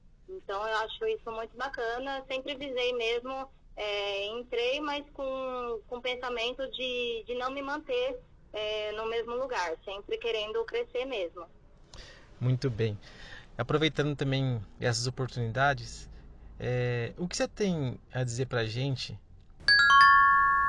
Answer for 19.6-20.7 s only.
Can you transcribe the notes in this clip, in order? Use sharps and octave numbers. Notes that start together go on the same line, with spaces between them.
G#6
F6
C#6
A6